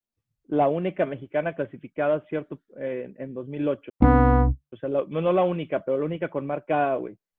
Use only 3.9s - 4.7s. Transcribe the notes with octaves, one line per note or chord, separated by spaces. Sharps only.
C2 B3 C4 D4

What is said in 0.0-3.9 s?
la única mexicana clasificada, cierto, en 2008.